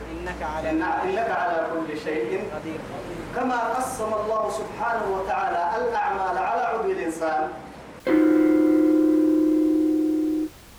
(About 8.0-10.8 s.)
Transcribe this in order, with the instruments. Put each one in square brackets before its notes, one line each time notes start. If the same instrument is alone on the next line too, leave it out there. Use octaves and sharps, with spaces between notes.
[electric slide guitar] D#4 F4 F#4 B4 C5